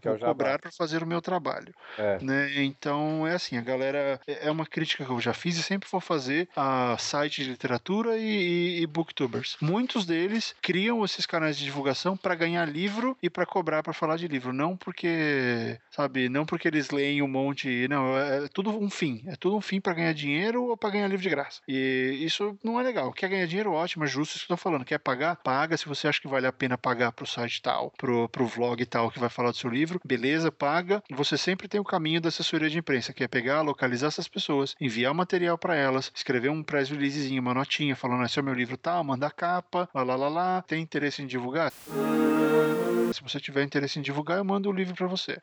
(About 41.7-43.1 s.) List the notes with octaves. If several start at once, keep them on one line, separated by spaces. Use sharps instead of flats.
D#3 A#3 C#4 G#4
A#4
F3 A#3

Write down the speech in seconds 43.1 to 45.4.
Se você tiver interesse em divulgar, eu mando o livro para você.